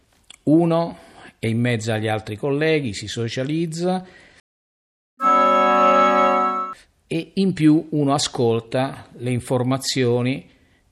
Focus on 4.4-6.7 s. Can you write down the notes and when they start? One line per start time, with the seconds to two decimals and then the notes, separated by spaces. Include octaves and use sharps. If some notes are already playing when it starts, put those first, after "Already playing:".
5.21 F#3 G3 B3 C#4 C#5 E6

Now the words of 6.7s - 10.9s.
e in più uno ascolta le informazioni